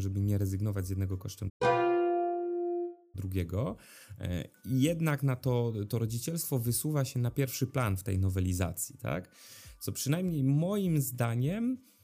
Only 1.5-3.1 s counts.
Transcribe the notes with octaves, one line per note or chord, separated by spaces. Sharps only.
F4 G4 B4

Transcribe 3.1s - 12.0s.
drugiego. I jednak na to, to rodzicielstwo wysuwa się na pierwszy plan w tej nowelizacji, tak co przynajmniej moim zdaniem